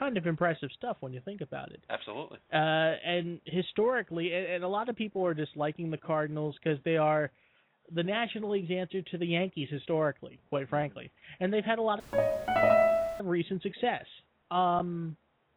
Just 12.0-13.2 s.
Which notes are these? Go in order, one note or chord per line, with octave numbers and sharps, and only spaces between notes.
C#5
D#5
F#5
E5
D#5
E5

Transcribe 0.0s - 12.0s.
Kind of impressive stuff when you think about it. Absolutely. Uh, and historically, and, and a lot of people are disliking the Cardinals because they are the National League's answer to the Yankees historically, quite frankly, and they've had a lot